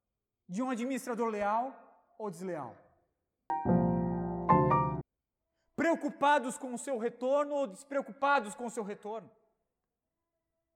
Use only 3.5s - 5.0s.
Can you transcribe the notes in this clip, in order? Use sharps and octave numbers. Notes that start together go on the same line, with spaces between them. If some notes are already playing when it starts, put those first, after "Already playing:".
Already playing: G5 A#5
C2 A#2 F3
D2 C3 F3 C4 A5 C6
A#5 D6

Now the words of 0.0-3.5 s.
de um administrador leal ou desleal?